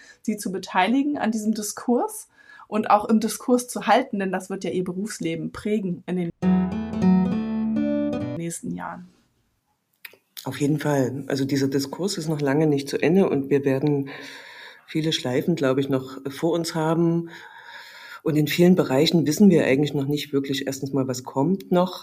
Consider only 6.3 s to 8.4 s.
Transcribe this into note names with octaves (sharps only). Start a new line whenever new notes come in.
E2 E3 F#3
A3
A3
F#3
B3
D2 D3 A3
D4
B3
B2 D4